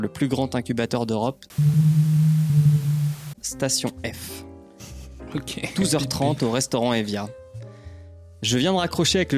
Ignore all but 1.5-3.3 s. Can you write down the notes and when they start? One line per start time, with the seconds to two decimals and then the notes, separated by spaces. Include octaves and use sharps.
1.58 D3
1.73 D#3
2.50 D3
2.65 D3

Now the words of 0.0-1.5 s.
le plus grand incubateur d'Europe,